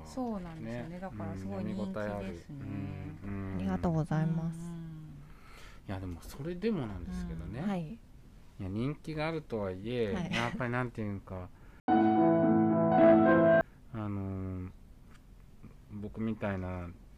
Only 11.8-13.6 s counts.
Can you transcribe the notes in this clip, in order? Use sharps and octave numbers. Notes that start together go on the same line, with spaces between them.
A2 F#5
E3
A2
E3
F#5
A2 E5
E3 C5